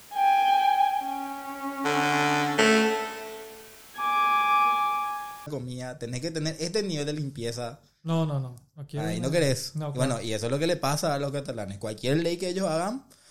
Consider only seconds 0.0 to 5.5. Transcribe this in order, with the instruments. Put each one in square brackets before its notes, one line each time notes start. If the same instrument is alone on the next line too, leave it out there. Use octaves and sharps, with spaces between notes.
[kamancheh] G5 G#5
C#4
[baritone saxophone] D3
A3
[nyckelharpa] G#5 D6